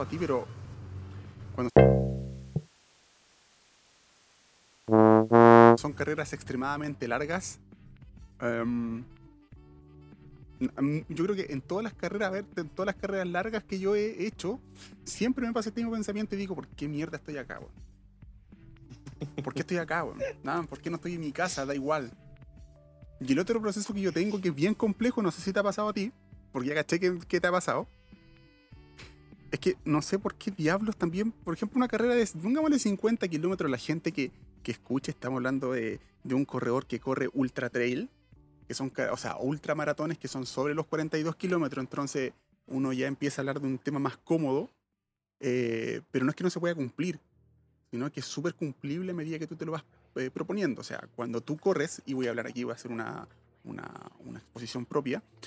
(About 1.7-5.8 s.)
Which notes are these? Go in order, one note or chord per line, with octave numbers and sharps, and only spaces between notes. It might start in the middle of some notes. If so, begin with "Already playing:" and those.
C2 C5
A2
A#2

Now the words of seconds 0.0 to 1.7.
a ti, pero cuando